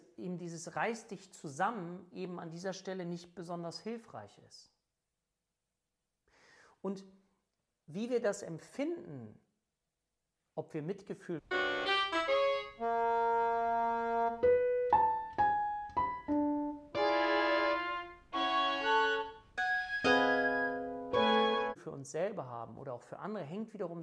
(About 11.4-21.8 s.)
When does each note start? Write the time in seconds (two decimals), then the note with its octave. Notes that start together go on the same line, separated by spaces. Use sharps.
11.52 D2 G2 D#3 C#4 D4 F#4
11.86 G4
12.13 E4
12.28 G#4 C#5
12.80 A#3
14.43 B4
14.93 A5
15.38 G#5
15.97 B5
16.28 D4
16.95 E4 F4 G#4 D5
18.33 C#4 E4 C#5 F#5 C#6
18.83 A4 A5 F#6
19.58 F#5 G#6
20.04 C4 G#4 B4 D#5 F5 F#5
21.13 A3 B4 C#5 G#5 C#6